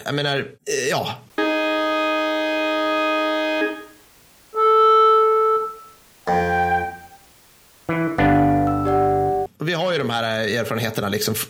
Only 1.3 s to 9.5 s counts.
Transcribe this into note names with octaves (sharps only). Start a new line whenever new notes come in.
D#4 G#4
A4
F2 G5
E3
G1 B3 D4 F5
E6
G4 D5 F#5